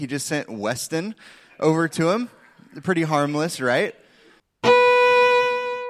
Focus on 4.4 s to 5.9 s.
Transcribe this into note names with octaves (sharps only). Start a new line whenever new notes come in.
B4